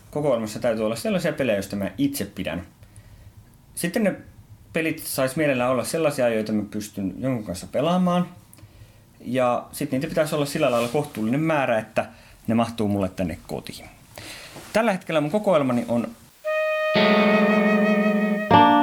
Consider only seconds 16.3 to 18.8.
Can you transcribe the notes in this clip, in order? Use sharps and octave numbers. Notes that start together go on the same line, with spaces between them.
D#5
F#3 G#3 A3
A#3 D4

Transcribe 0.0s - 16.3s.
kokoelmassa täytyy olla sellaisia pelejä, joista mä itse pidän. Sitten ne pelit saisi mielellään olla sellaisia, joita mä pystyn jonkun kanssa pelaamaan. Ja sitten niitä pitäisi olla sillä lailla kohtuullinen määrä, että ne mahtuu mulle tänne kotiin. Tällä hetkellä mun kokoelmani on